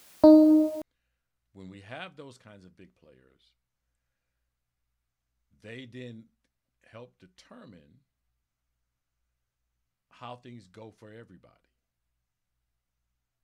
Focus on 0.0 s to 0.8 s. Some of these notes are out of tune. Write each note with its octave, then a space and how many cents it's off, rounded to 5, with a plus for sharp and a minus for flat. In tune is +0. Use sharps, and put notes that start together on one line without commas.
D#4 -10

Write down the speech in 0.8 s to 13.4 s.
when we have those kinds of big players they then help determine how things go for everybody.